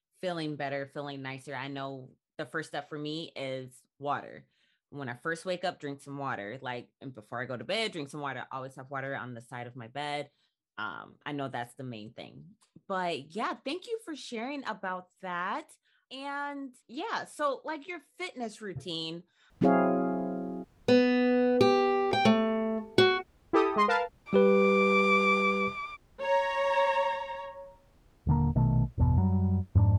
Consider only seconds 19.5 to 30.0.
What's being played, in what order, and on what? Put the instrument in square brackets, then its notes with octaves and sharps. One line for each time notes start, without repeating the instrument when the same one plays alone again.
[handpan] F#3 C4 E4 G#4 C#5 F5
[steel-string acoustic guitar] B3
G4
G5
A3
F#4
[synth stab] E4 G4 A4 D#6
G#3 D#5 C6
A#4 B4 F5 A5
[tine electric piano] G3 G4 B4 [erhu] D6
[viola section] C#5 A#5
[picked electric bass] D#1 D3 A#3
A#1 B2 D#3 A3
G1 E2 B2
F#2 F#3 G3
F2 G#2 G3 D4